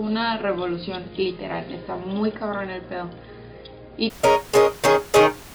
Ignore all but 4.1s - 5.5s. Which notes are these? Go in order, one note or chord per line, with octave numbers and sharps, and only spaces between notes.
G#3 C#4 A#4 D#5
G#3 C#4 A#4 D#5
D#3 C#4 G#4 D#5
D#3 C#4 G#4 D#5